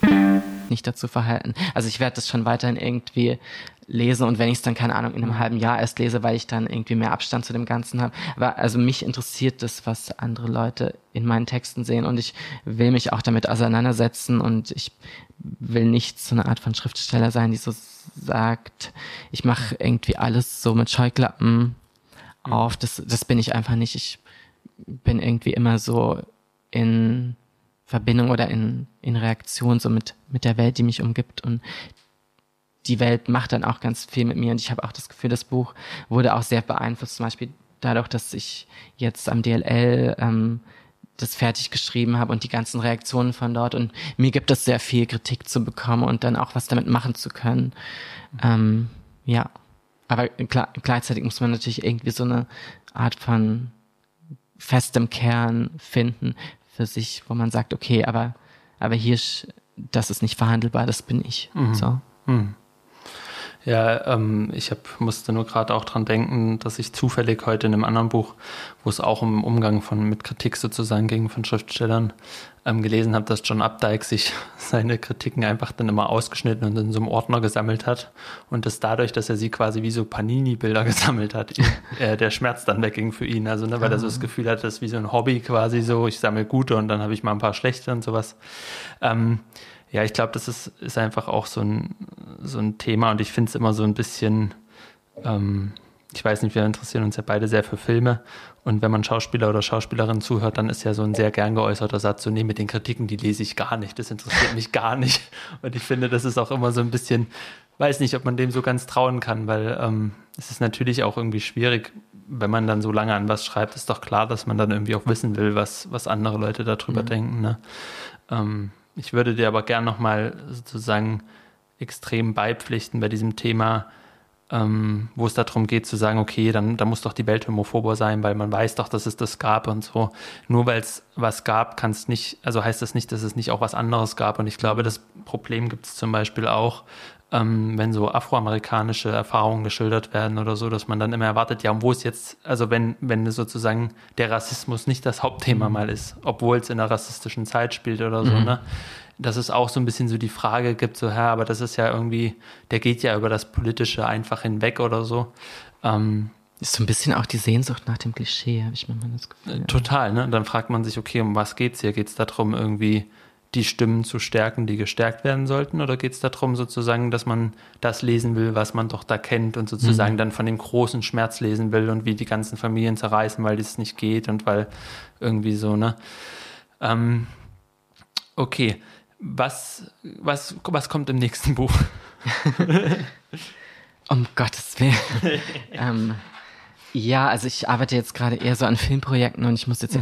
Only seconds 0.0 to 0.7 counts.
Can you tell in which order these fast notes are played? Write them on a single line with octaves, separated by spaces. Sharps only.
G#3 D4 G3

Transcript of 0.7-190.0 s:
nicht dazu verhalten. Also ich werde das schon weiterhin irgendwie lesen und wenn ich es dann, keine Ahnung, in einem mhm. halben Jahr erst lese, weil ich dann irgendwie mehr Abstand zu dem Ganzen habe. Aber also mich interessiert das, was andere Leute in meinen Texten sehen und ich will mich auch damit auseinandersetzen und ich will nicht so eine Art von Schriftsteller sein, die so sagt, ich mache irgendwie alles so mit Scheuklappen mhm. auf. Das, das bin ich einfach nicht. Ich bin irgendwie immer so in Verbindung oder in, in Reaktion so mit, mit der Welt, die mich umgibt und die Welt macht dann auch ganz viel mit mir und ich habe auch das Gefühl, das Buch wurde auch sehr beeinflusst, zum Beispiel dadurch, dass ich jetzt am DLL ähm, das fertig geschrieben habe und die ganzen Reaktionen von dort. Und mir gibt es sehr viel Kritik zu bekommen und dann auch was damit machen zu können. Ähm, ja. Aber klar, gleichzeitig muss man natürlich irgendwie so eine Art von festem Kern finden für sich, wo man sagt, okay, aber, aber hier, das ist nicht verhandelbar, das bin ich. Mhm. So. Mhm. Ja, ähm, ich hab, musste nur gerade auch dran denken, dass ich zufällig heute in einem anderen Buch, wo es auch um Umgang von mit Kritik sozusagen ging von Schriftstellern, ähm, gelesen habe, dass John Updike sich seine Kritiken einfach dann immer ausgeschnitten und in so einem Ordner gesammelt hat und das dadurch, dass er sie quasi wie so Panini-Bilder gesammelt hat, äh, der Schmerz dann wegging für ihn. Also ne, weil er so das ah. Gefühl hat, das ist wie so ein Hobby quasi so, ich sammle gute und dann habe ich mal ein paar schlechte und sowas. Ähm, ja, ich glaube, das ist, ist einfach auch so ein, so ein Thema und ich finde es immer so ein bisschen, ähm, ich weiß nicht, wir interessieren uns ja beide sehr für Filme und wenn man Schauspieler oder Schauspielerin zuhört, dann ist ja so ein sehr gern geäußerter Satz, so nee, mit den Kritiken, die lese ich gar nicht, das interessiert mich gar nicht und ich finde, das ist auch immer so ein bisschen, weiß nicht, ob man dem so ganz trauen kann, weil ähm, es ist natürlich auch irgendwie schwierig, wenn man dann so lange an was schreibt, ist doch klar, dass man dann irgendwie auch wissen will, was, was andere Leute darüber mhm. denken. Ne? Ähm, ich würde dir aber gern nochmal sozusagen extrem beipflichten bei diesem Thema, ähm, wo es darum geht zu sagen, okay, dann da muss doch die Welt homophober sein, weil man weiß doch, dass es das gab und so. Nur weil es was gab, kann es nicht, also heißt das nicht, dass es nicht auch was anderes gab. Und ich glaube, das Problem gibt es zum Beispiel auch, ähm, wenn so afroamerikanische Erfahrungen geschildert werden oder so, dass man dann immer erwartet, ja, und wo ist jetzt, also wenn, wenn sozusagen der Rassismus nicht das Hauptthema mhm. mal ist, obwohl es in einer rassistischen Zeit spielt oder so, mhm. ne? Dass es auch so ein bisschen so die Frage gibt, so, ja, aber das ist ja irgendwie, der geht ja über das Politische einfach hinweg oder so. Ähm, ist so ein bisschen auch die Sehnsucht nach dem Klischee, habe ich mir mal das Gefühl. Total, ne? Dann fragt man sich, okay, um was geht's hier? Geht's darum, irgendwie die Stimmen zu stärken, die gestärkt werden sollten? Oder geht es darum, sozusagen, dass man das lesen will, was man doch da kennt und sozusagen mhm. dann von dem großen Schmerz lesen will und wie die ganzen Familien zerreißen, weil das nicht geht und weil irgendwie so, ne? Ähm, okay. Was, was, was kommt im nächsten Buch? um Gottes Willen. ähm, ja, also ich arbeite jetzt gerade eher so an Filmprojekten und ich muss jetzt mhm.